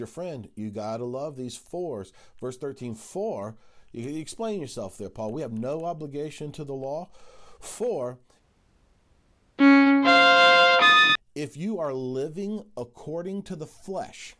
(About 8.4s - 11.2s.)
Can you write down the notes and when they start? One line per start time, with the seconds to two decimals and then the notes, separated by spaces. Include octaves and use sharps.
9.60 C#4
10.04 C5 F5
10.81 D#6 A6